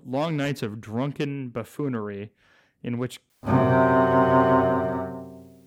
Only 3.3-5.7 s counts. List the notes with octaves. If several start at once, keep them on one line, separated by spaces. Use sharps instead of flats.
F#2 C3